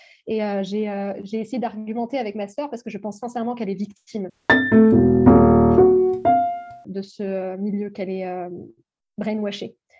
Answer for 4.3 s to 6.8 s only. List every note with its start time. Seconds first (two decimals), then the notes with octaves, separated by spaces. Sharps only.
4.50 A6
4.72 A3
4.92 E1
5.26 D#1
5.78 F#4
6.25 F5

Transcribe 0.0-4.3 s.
Et j'ai essayé d'argumenter avec ma sœur parce que je pense sincèrement qu'elle est victime